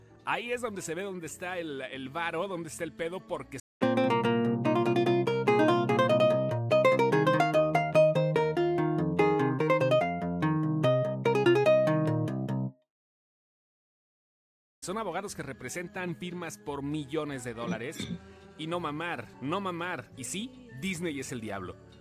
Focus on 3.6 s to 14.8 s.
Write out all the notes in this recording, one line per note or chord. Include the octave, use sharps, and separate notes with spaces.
A#2 C4
C4
C2
A#3
A#2 A#3
C2
A#2 D#4
F4
C2 F4
F4
C2 F4
C2 A#4
A#2 G#4
D#4
C2 F4
A#2 G#4
C5
C2 D#5
D#5
C2
A#2
C2 D#5
C5
C2
A#4
D#3 G#4
C5
D#3
F5
D#2 D#5
D#2 F5
D#3 D#5
D#3 C5
D#2 A#4
D#2 F4
D#3
F2
D#3 G#4
C3
D#3 A#4
C5
C3 C5
D#5
F2 F5
F2
D#3
C2
C3 D#5
C2
C2 A#4
G#4
C3 F4
G#4
C2 D#5
D#3
A#2
C2
C2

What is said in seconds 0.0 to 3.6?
Ahí es donde se ve dónde está el, el varo, dónde está el pedo, porque